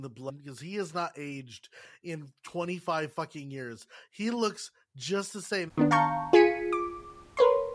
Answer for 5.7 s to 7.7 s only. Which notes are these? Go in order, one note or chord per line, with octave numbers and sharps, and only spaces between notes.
D#3 B3 D4
F5 A5 A#5 C#6 G6
F4 G#4 G#6 B6 C#7 D#7
D6
A#4 B4 C#5 C6